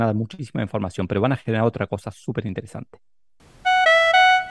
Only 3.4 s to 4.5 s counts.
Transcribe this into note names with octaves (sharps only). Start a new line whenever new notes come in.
F#5
E5
F#5